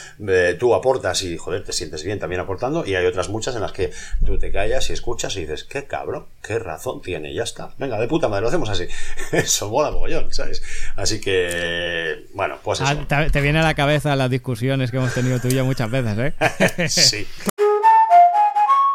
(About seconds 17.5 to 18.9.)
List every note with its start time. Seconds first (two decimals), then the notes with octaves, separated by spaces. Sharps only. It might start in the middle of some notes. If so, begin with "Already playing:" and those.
17.59 G#4
17.82 A5
18.09 F5
18.33 G#5
18.55 G#5
18.67 C#6